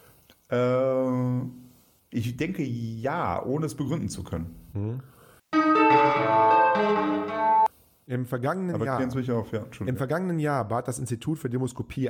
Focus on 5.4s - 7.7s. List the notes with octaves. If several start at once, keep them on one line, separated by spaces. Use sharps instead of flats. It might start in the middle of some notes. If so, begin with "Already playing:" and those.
D#4
A4
C3
A2
C5
G#3
G2
A3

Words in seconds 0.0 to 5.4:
Äh, ich denke ja, ohne es begründen zu können. Mhm.